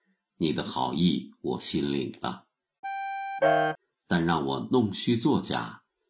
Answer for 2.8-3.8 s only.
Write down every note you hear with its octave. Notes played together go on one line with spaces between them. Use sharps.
G5
D#3 C#5 E5 F5 G6